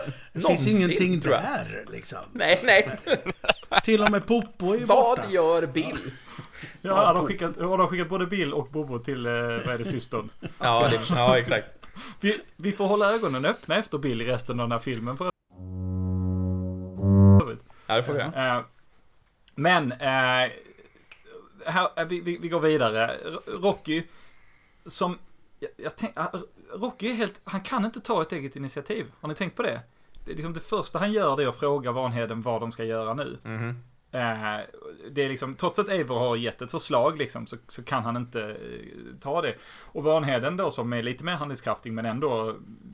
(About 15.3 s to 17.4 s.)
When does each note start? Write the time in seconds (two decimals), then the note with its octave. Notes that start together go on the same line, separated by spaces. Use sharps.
15.54 F#2
16.99 G2